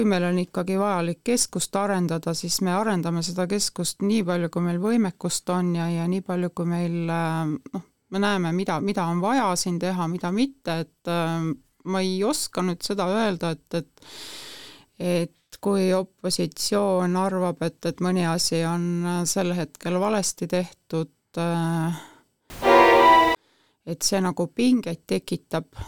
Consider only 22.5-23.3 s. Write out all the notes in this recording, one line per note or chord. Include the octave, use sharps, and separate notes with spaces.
B3 E4 F4 G4 A#4 C#5
E4 B5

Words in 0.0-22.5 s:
meil on ikkagi vajalik keskust arendada, siis me arendame seda keskust nii palju, kui meil võimekust on ja, ja nii palju, kui meil äh, noh, me näeme, mida, mida on vaja siin teha, mida mitte, et äh, ma ei oska nüüd seda öelda, et, et et kui opositsioon arvab, et, et mõni asi on äh, sel hetkel valesti tehtud, äh,